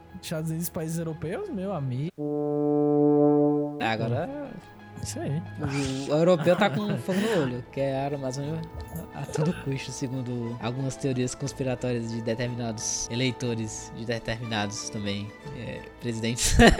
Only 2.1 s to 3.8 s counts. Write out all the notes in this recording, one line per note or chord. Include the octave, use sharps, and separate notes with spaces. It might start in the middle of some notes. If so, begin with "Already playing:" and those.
D3